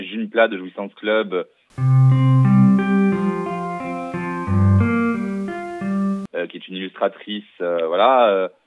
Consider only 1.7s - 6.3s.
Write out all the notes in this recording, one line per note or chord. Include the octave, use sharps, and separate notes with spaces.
C3
C4
G3
G4
F3
F4
C4
F3
G2
A#3
G3
F4
G3